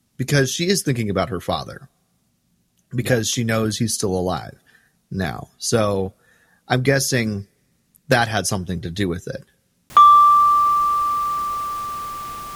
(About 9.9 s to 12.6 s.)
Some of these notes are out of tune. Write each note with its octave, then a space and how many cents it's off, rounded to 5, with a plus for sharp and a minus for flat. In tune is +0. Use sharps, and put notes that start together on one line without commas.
D6 +0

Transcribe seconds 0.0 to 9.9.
because she is thinking about her father because she knows he's still alive now. So I'm guessing that had something to do with it.